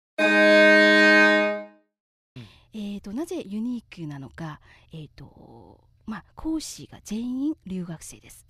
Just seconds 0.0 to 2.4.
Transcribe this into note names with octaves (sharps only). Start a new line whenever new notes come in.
G#3 D#4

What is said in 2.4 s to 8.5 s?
えーと、なぜユニークなのか、えーとまあ、講師が全員留学生です。